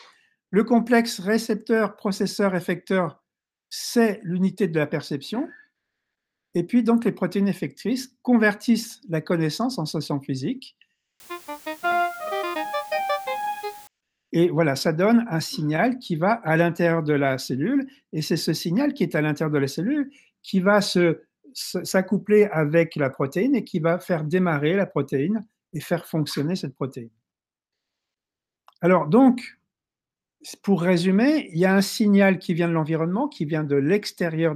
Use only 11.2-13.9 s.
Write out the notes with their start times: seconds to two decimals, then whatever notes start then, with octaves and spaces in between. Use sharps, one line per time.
11.30 F4
11.48 D4
11.67 D#4
11.84 F4 F5
12.20 D#5
12.32 G4
12.43 F4
12.56 D#4 G#5
12.74 D5
12.91 D#5 G5
13.09 D5
13.27 C5 G#5
13.63 G#4